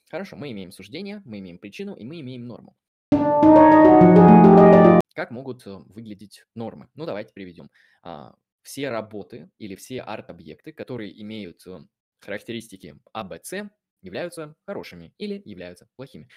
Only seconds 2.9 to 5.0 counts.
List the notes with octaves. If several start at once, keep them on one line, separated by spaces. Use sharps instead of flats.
D4
D#4
C#5
D#5
F#4
F3
G#4
A3
G4
D#5
D5
F4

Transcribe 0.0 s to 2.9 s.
Хорошо, мы имеем суждение, мы имеем причину и мы имеем норму.